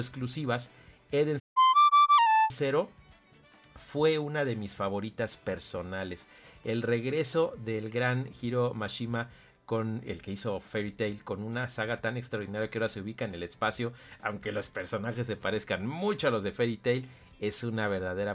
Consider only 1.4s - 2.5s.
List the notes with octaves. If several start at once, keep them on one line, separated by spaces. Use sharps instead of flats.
C6
D6
D6
D6
A#5
A5